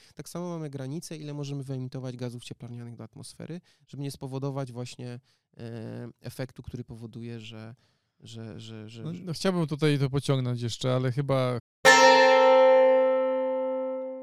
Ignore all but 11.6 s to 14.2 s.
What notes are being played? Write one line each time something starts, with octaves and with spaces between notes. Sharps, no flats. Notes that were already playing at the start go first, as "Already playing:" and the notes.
C4 A4 A#4 A5